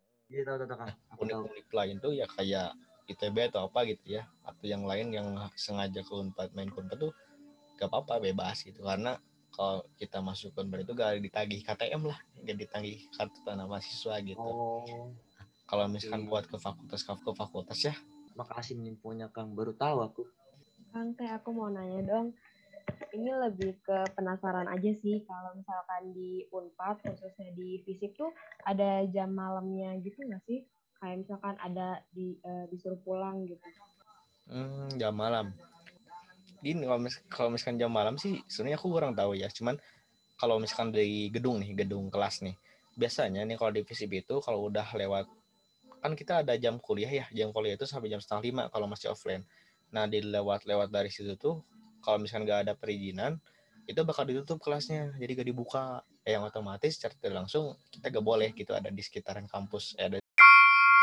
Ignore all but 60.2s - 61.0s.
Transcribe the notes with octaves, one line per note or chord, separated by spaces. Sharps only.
C#6 F6 C7 D7